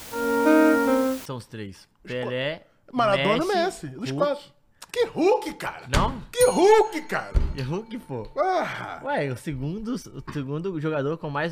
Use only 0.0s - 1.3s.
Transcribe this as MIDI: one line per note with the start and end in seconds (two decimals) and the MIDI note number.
0.14 1.03 58
0.14 1.03 61
0.14 1.03 70
0.46 0.73 63
0.87 1.13 60